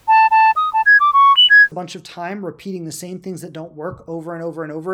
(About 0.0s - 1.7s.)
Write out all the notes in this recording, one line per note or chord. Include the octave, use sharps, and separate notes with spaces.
A5
A5
D#6
A5
G#6
D6
C#6
F#7
G#6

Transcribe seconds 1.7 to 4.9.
bunch of time repeating the same things that don't work over and over and over